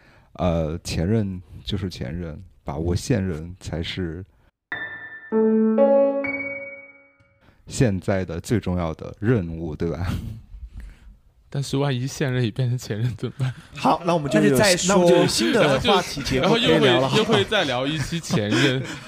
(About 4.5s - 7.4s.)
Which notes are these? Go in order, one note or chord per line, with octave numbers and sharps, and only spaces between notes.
A6
A3
C#4
C#7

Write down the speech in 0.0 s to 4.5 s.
呃，前任就是前任，把握现任才是